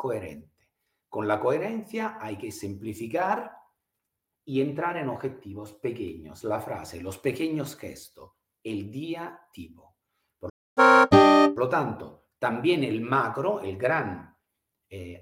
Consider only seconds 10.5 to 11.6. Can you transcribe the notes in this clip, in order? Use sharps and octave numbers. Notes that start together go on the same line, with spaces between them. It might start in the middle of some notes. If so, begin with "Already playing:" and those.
C4 A#4 C#5
D4 G4 D#5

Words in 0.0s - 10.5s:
coherente. Con la coherencia hay que simplificar y entrar en objetivos pequeños. La frase, los pequeños gestos, el día tipo. Por